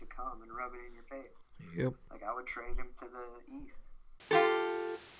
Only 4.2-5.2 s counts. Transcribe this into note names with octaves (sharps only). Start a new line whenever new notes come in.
F4 G4 A4